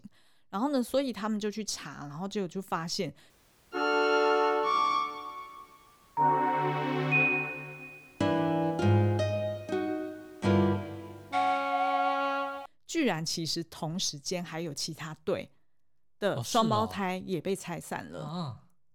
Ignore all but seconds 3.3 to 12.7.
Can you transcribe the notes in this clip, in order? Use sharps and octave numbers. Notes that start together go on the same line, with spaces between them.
D4 F#4 A4 F6
C#6 D6
D3 C4 F#4 A#5
D#7
E3 A#3 D4 E4
G#2 F4
D#5
D#4 F#4
G2 D3 A#3 E4 F4
C#4 F#5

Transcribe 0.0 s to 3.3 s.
嗯、然后呢，所以他们就去查，然后就就发现，